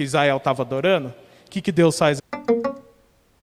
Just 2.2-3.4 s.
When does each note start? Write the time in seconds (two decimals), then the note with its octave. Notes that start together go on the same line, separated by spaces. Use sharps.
2.33 D4
2.49 A#3
2.65 C#4